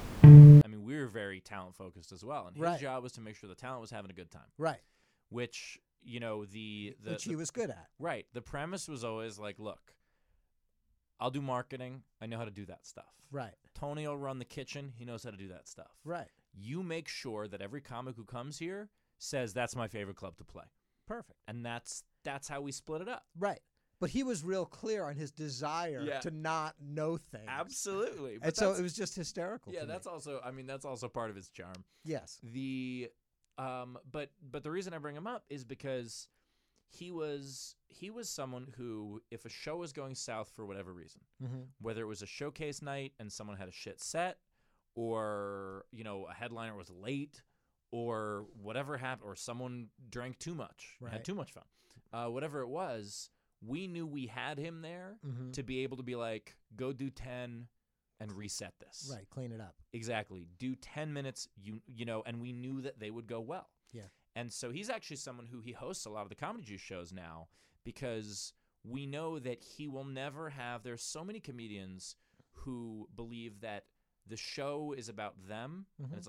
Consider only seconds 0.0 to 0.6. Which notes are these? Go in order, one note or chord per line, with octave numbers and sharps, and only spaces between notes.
D3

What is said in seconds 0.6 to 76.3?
I mean, we were very talent focused as well, and his Right. job was to make sure the talent was having a good time. Right. Which you know the the, which the he was good at. right. The premise was always like, look, I'll do marketing. I know how to do that stuff. Right. Tony will run the kitchen. He knows how to do that stuff. Right. You make sure that every comic who comes here says that's my favorite club to play. perfect. and that's that's how we split it up. Right. But he was real clear on his desire Yeah. to not know things. Absolutely. But And so it was just hysterical. yeah, that's also. I mean, that's also part of his charm. yes. The, um, but but the reason I bring him up is because he was he was someone who, if a show was going south for whatever reason, Mm-hmm. whether it was a showcase night and someone had a shit set, or you know a headliner was late, or whatever happened, or someone drank too much, Right. had too much fun, uh, whatever it was, we knew we had him there Mm-hmm. to be able to be like, go do ten and reset this. Right. Clean it up. Exactly. Do 10 minutes, you you know, and we knew that they would go well. Yeah. And so he's actually someone who he hosts a lot of the comedy juice shows now because we know that he will never have there's so many comedians who believe that the show is about them and it's mm-hmm.